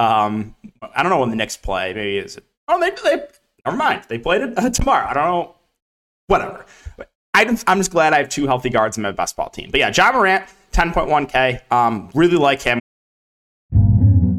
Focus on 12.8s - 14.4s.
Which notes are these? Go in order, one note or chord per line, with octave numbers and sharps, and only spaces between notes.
G1 D2 G2 A#2
F2 G#2 B3 C#4
F3 F#3 B3